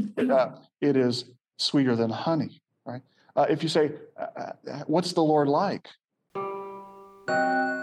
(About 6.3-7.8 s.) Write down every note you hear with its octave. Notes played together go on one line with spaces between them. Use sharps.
G3
F#3 C4 D#5 F#6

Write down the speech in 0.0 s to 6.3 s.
Uh, it is sweeter than honey, right? Uh, if you say, uh, uh, what's the Lord like?